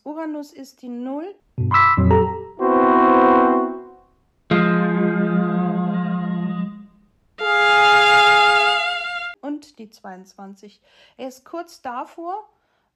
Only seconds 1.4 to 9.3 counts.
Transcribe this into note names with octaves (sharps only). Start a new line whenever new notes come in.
G2 B2
B5 C6 D6 E6 B6
F2 A#2 F#3
G4 A4 A#5
B3 C4 E4 F#4 B4 C5
F3 G#3
G#4 F5